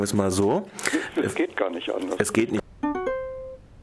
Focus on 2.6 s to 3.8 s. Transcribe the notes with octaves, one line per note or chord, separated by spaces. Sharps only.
D4
F#4
C5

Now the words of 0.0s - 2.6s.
es mal so. Es geht gar nicht anders. Es geht nicht